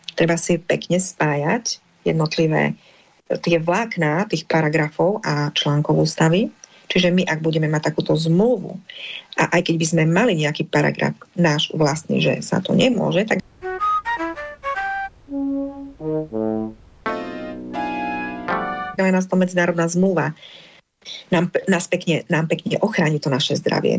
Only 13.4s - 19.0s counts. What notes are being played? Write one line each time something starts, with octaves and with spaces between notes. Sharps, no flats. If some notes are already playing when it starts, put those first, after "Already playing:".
F#4
D#6
A#5
E4
D5
C#5
G5
C#4
D#3
A2
B1 A3 C4 F4 D#5
D4 E4 F5 G#5
F3 G3 A3 D5 F#5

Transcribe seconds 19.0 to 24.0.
ale nás to medzinárodná zmluva nám, nás pekne, nám pekne ochráni to naše zdravie.